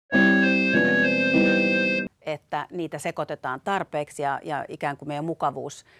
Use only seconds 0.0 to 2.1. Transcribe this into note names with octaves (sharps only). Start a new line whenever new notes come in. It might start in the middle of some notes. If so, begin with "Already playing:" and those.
G3 C4 E4 C#5
C5
C3 F3 G#3 B3 D4 C#5
C5
E3 G3 B3 D#4